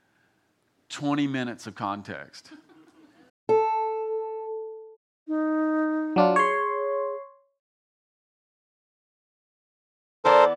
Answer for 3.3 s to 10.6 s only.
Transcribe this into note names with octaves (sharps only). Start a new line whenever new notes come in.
A4
D#4
F#3 D4 F4
G#4 C#5 C6
E3 B3 A4 A#4 C5 D5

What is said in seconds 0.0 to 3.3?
20 minutes of context.